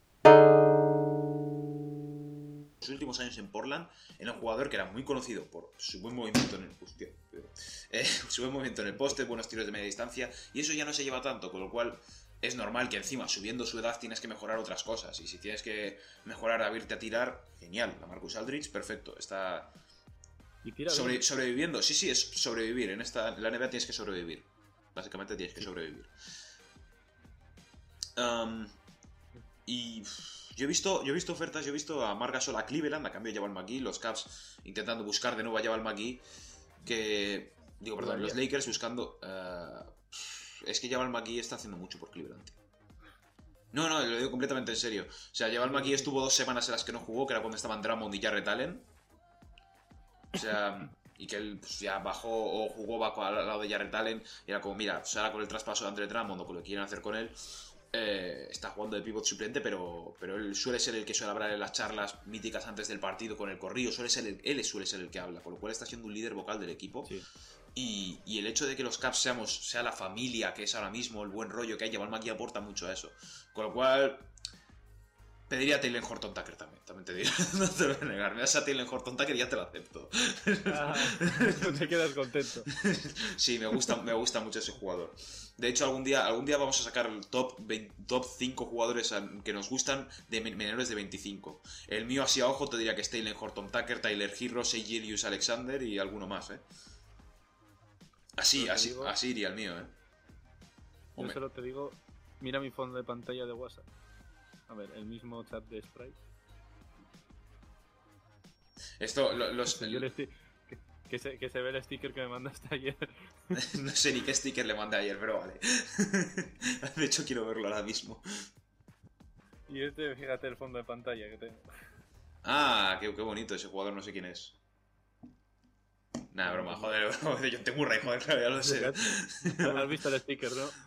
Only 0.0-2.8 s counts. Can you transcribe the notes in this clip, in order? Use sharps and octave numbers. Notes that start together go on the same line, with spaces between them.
D3 D#4 G#4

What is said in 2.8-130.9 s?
sus últimos años en Portland, era un jugador que era muy conocido por su buen movimiento en el hostia. Eh, su buen movimiento en el poste, buenos tiros de media distancia, y eso ya no se lleva tanto, con lo cual es normal que encima, subiendo su edad, tienes que mejorar otras cosas, y si tienes que mejorar a irte a tirar, genial, la Marcus Aldrich, perfecto, está Y tira sobre- bien. sobreviviendo, sí, sí, es sobrevivir, en esta en la NBA tienes que sobrevivir, básicamente tienes que sobrevivir. Um, Y yo he visto, yo he visto ofertas, yo he visto a Marc Gasol a Cleveland a cambio de Jabal McGee, los Cavs intentando buscar de nuevo a Jabal McGee, que digo, perdón, los Lakers buscando eh, es que Jabal McGee está haciendo mucho por Cleveland. No, no, lo digo completamente en serio. O sea, Jabal McGee estuvo dos semanas en las que no jugó, que era cuando estaban Drummond y Jarrett Allen. O sea, y que él pues, ya bajó o jugó bajo al lado de Jarrett Allen. Y era como, mira, pues ahora con el traspaso de Andre Drummond o con lo que quieren hacer con él, eh, está jugando de pivot suplente, pero, pero él suele ser el que suele hablar en las charlas míticas antes del partido con el corrillo. Suele ser el- él suele ser el que habla, con lo cual está siendo un líder vocal del equipo. Sí. Y, y el hecho de que los Caps seamos, sea la familia que es ahora mismo, el buen rollo que hay, Jabal McGee aporta mucho a eso. Con lo cual, pediría a Taylor Horton Tucker también, también te digo. no te lo voy a negar. Me das a Taylor Horton Tucker y ya te lo acepto. Ah, te quedas contento. Sí, me gusta, me gusta mucho ese jugador. De hecho, algún día, algún día vamos a sacar el top, 20 top 5 jugadores que nos gustan de men- menores de 25. El mío así a ojo te diría que es Taylor Horton Tucker, Tyler Hero, Gilius Alexander y alguno más, ¿eh? Así, así, digo- así iría el mío, ¿eh? Yo Hombre. solo te digo, mira mi fondo de pantalla de WhatsApp. A ver, el mismo chat de Sprite. Esto, lo- los, que, que se, que se ve el sticker que me mandaste ayer. no sé ni qué sticker le mandé ayer, pero vale. De hecho, quiero verlo ahora mismo. Y este, fíjate el fondo de pantalla que tengo. Ah, qué, qué bonito ese jugador, no sé quién es. Nah, broma, joder, yo te Murray, joder, claro, ya lo sé. Has visto el sticker, ¿no?